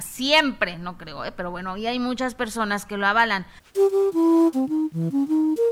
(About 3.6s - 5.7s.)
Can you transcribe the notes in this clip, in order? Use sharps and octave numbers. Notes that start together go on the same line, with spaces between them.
G4
G4
E4
C4
D#4
E3
C#4
D#4
A#4